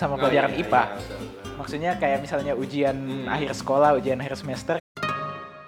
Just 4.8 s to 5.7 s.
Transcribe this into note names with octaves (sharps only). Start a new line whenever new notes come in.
F5
D#5
C#5